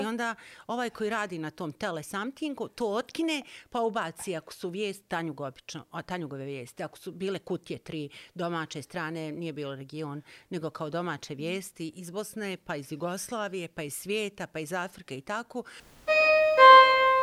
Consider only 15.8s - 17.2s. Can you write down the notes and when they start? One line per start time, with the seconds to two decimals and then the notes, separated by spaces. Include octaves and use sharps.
16.08 D#5
16.58 C5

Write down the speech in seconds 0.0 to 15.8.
I onda ovaj koji radi na tom telesamtingu to otkine pa ubaci ako su vijesti Tanju Gobično, a Tanjugove vijesti, ako su bile kutije tri domaće strane, nije bilo region, nego kao domaće vijesti iz Bosne, pa iz Jugoslavije, pa iz svijeta, pa iz Afrike i tako,